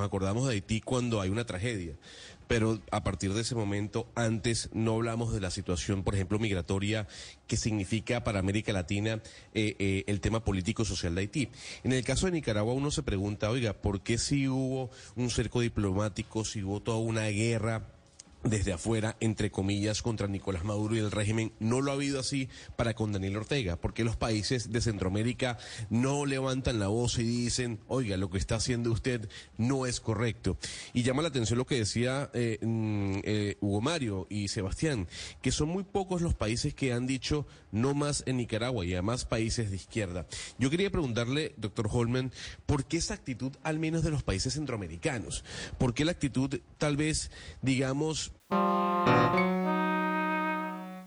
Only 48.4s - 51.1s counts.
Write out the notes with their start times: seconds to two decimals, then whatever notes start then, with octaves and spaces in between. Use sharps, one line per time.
48.52 F3 G3
49.06 A1 B2 D4
49.33 F#3 C#7
49.65 D#4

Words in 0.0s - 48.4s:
acordamos de Haití cuando hay una tragedia, pero a partir de ese momento, antes no hablamos de la situación, por ejemplo, migratoria, que significa para América Latina eh, eh, el tema político-social de Haití. En el caso de Nicaragua, uno se pregunta, oiga, ¿por qué si hubo un cerco diplomático, si hubo toda una guerra? Desde afuera, entre comillas, contra Nicolás Maduro y el régimen. No lo ha habido así para con Daniel Ortega, porque los países de Centroamérica no levantan la voz y dicen, oiga, lo que está haciendo usted no es correcto. Y llama la atención lo que decía eh, mm, eh, Hugo Mario y Sebastián, que son muy pocos los países que han dicho no más en Nicaragua y además países de izquierda. Yo quería preguntarle, doctor Holman, ¿por qué esa actitud al menos de los países centroamericanos? ¿Por qué la actitud tal vez, digamos,